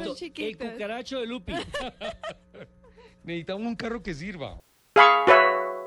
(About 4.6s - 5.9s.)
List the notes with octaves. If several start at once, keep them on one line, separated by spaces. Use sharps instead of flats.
G#4 F5 B5 C#6
F#4 B4 C#5 E5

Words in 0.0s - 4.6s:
son chiquitos. El cucaracho de Lupi. Necesitamos un carro que sirva,